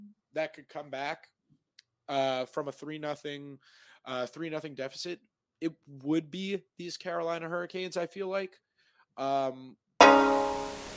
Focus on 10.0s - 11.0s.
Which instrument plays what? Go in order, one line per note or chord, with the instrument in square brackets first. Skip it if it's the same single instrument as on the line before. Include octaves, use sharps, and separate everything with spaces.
[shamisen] G#3 C#4 D#4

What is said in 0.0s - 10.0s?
that could come back uh, from a three nothing, uh, three nothing deficit, it would be these Carolina Hurricanes. I feel like, um,